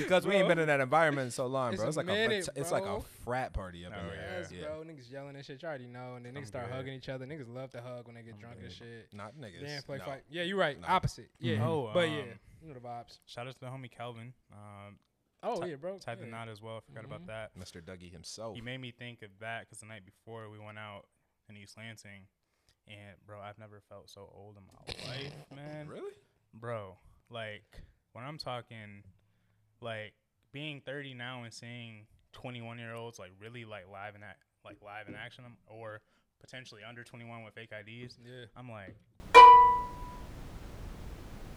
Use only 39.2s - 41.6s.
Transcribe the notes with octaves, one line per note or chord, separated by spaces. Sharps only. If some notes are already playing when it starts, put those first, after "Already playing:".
A#4 B4 D5 B5